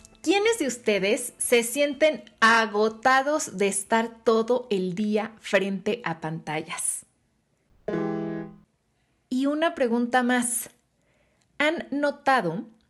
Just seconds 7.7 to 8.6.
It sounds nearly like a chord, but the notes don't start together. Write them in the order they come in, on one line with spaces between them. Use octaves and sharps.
G#3 E3 G4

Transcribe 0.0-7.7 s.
¿Quiénes de ustedes se sienten agotados de estar todo el día frente a pantallas?